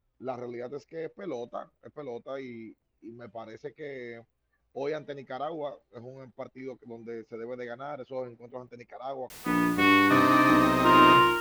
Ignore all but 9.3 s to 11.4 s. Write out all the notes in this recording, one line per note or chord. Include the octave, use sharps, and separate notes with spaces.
A#1 B3
G2 D4 F#4
C3 D#4 D5
B1
F4 A#4